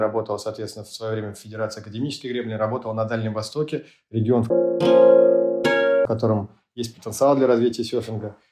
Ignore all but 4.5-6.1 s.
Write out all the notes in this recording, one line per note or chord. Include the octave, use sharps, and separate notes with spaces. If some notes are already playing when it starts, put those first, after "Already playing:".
Already playing: F3 A#3 C#4
F3 A#3 C#4
C#4 A#4 C#5